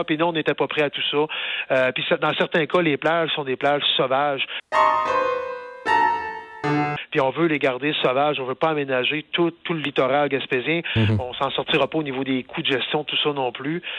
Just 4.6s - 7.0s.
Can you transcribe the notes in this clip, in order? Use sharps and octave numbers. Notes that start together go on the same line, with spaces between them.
D#5 A5 A#5 C6 C#6
B4 C5
A4 A5 A#5
D3